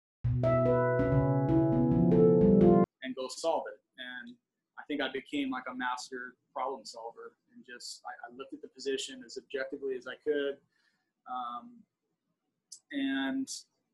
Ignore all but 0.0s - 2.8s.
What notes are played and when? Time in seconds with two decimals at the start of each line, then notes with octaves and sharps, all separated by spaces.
0.24 B2
0.44 E5
0.66 B4
0.99 C#4
1.12 C#3
1.49 E4
1.72 B3
1.91 F3
2.12 A4
2.41 G3
2.61 F4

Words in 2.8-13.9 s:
and go solve it. And I think I became like a master problem solver and just I, I looked at the position as objectively as I could, um, and